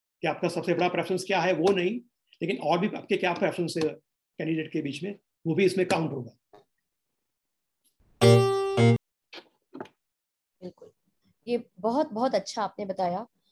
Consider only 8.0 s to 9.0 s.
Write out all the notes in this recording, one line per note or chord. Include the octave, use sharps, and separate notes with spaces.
A#2 G4
A#2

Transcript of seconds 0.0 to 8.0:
कि आपका सबसे बड़ा प्रेफरेंस क्या है, वो नहीं, लेकिन और भी आपके क्या प्रेफरेंस है कैंडिडेट के बीच में, वो भी इसमें काउंट होगा।